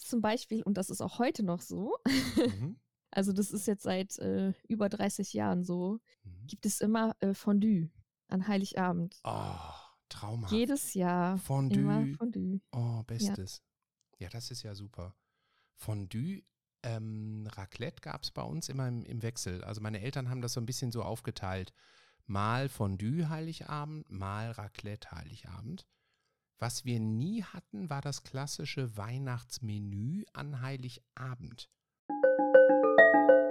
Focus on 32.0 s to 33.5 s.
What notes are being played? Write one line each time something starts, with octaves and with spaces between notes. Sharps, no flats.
D4
C5
D4
C5
D4
A4
A4 E5
D4
C5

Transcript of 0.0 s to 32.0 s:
es zum Beispiel, und das ist auch heute noch so, mhm. Also das ist jetzt seit äh, über 30 Jahren so. Mhm. Gibt es immer äh, Fondue an Heiligabend. Oh, traumhaft. Jedes Jahr. Fondue. Fondue. Oh, bestes. Ja. ja. das ist ja super. Fondue, ähm, Raclette gab es bei uns immer im, im Wechsel. Also meine Eltern haben das so ein bisschen so aufgeteilt. Mal Fondue Heiligabend, mal Raclette Heiligabend. Was wir nie hatten, war das klassische Weihnachtsmenü an Heiligabend.